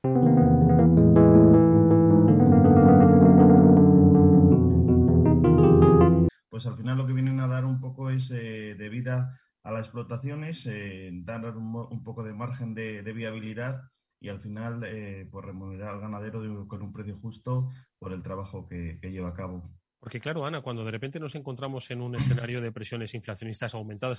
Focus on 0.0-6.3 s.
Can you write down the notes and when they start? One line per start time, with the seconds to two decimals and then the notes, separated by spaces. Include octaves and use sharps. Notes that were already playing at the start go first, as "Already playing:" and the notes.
0.04 C3 C4
0.16 B3
0.22 D#3 A#3
0.37 E2 B3
0.61 E2
0.69 B3
0.79 E3 A#3
0.97 A2 G#3
1.16 E3 G#3
1.35 A2 A3
1.53 E3
1.72 G#2
1.91 E3
2.10 G#2
2.28 D3 A#3
2.40 B3
2.46 F#2
2.52 A#3
2.64 D3 B3
2.77 A#3
2.84 F#2 B3
3.00 D3 A#3
3.13 B3
3.21 F#2 A#3
3.38 D3 B3
3.49 A#3
3.58 F#2
3.77 D3
3.95 F2
4.14 D3
4.33 F2
4.52 B2
4.70 E2
4.88 B2
5.08 E2
5.26 C3 D#4
5.44 D#3 F4
5.58 G#4
5.63 F2 G4
5.82 F2 G#4
6.00 E3 F4